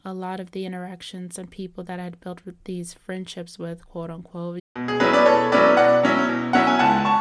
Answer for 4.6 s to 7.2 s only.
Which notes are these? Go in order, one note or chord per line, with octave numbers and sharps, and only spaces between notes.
B2
G#4
F#3 C#4 E4 G#4 B4
B4 D5
B2 A4 C#5
F#3 C#4 E4 B4 D5
B2 D5 F#5
F#3 C#4 E4
B2
F#3 C#4 E4 F#5
G#5
C#2 F#5 A5
A5 C#6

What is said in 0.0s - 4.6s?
a lot of the interactions and people that I'd built these friendships with, quote unquote,